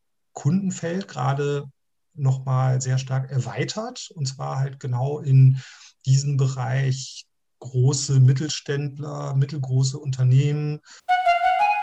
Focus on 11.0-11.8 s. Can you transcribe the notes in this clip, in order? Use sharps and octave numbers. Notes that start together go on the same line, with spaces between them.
F#5
F5
F#5
G#5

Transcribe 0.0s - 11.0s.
Kundenfeld gerade nochmal sehr stark erweitert und zwar halt genau in diesen Bereich große Mittelständler, mittelgroße Unternehmen,